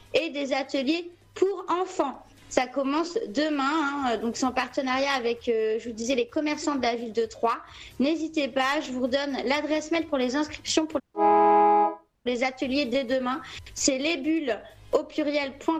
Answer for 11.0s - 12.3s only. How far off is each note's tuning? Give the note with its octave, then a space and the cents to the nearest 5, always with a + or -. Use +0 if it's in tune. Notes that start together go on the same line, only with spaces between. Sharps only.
G#3 +0 E4 +0 G#4 +0